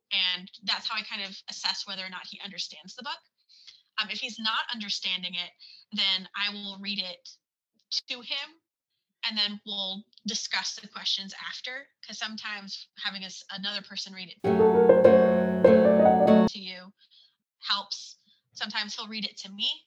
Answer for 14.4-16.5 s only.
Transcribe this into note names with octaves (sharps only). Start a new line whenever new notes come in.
F#2 F#3 A3 G4
A4
A#4
C5
F#2 F#3 A3 C5
F#2 F#3 A3 C5
D5
D#5
F#5
D5
F#3 A3 D#5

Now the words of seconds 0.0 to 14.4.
And that's how I kind of assess whether or not he understands the book. Um, if he's not understanding it, then I will read it to him and then we'll discuss the questions after because sometimes having a, another person read it